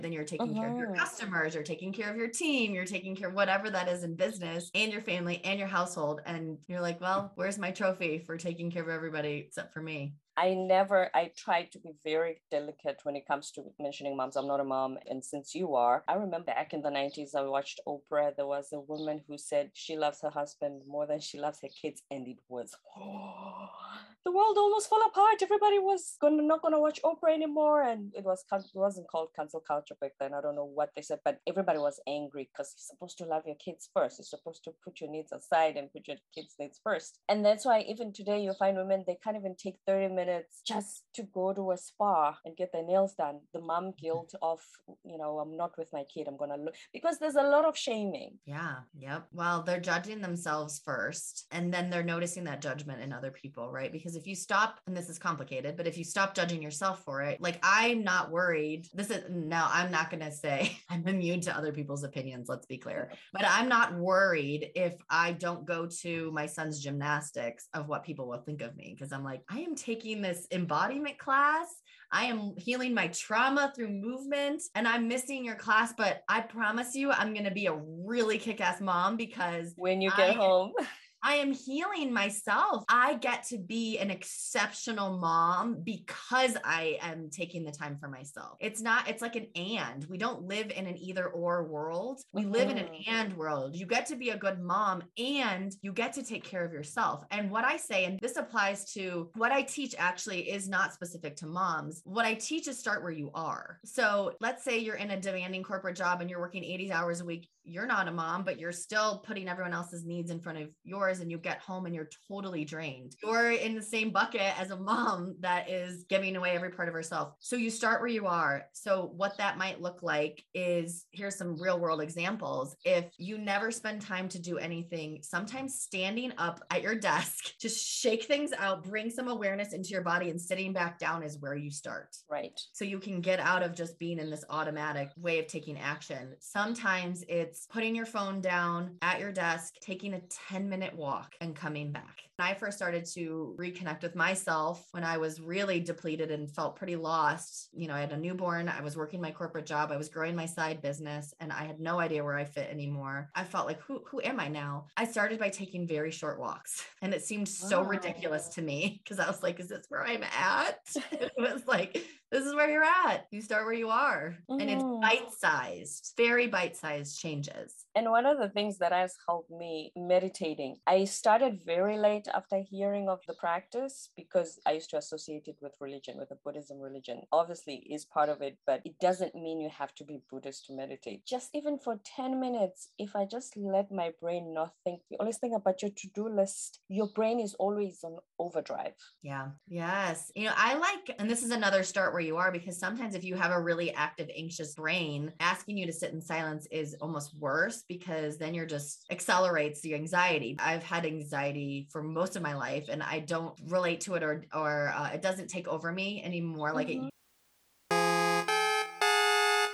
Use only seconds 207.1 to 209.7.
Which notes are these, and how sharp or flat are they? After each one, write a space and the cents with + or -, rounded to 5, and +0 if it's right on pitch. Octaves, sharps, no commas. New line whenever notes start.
F3 -25 G#4 -10
A4 -45 G5 +0
G#4 +0 F#5 -30 A5 +0